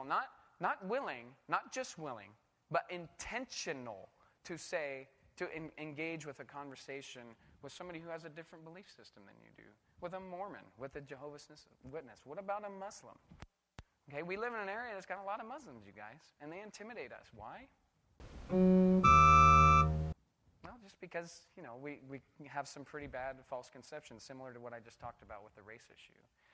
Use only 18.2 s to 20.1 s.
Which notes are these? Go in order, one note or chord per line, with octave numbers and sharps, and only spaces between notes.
F#3
D#2 D6 E6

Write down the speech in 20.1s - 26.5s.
Well, just because, you know, we, we have some pretty bad false conceptions, similar to what I just talked about with the race issue.